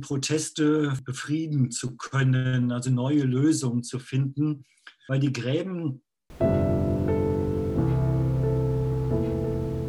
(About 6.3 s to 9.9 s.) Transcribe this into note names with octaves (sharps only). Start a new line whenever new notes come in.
G1 F2 C3 G3 D4 E5
A4
C2 C3 E3
A4
F1 E2 E3 A#3 E4 A4
A4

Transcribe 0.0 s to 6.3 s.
Proteste befrieden zu können, also neue Lösungen zu finden, weil die Gräben